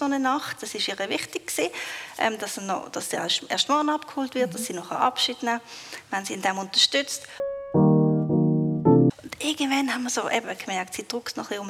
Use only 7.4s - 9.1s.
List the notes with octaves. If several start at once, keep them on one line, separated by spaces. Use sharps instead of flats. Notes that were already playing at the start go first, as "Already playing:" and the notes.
Already playing: C#5
D#3 G3 A#3
D#3 F#3 A#3
C3 E3 A3 D4 F4 A4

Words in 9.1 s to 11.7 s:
Und irgendwann haben wir so eben gemerkt, sie druckt noch ein bisschen um.